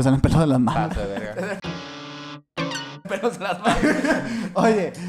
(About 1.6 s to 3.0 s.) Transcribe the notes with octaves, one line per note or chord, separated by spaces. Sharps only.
F2 D3 D#3 C#4
C#2 D3 E3 C#4 C5 D5 C#6
A#5 F#6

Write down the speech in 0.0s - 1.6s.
Te salen pelos de las manos. Paso de verga.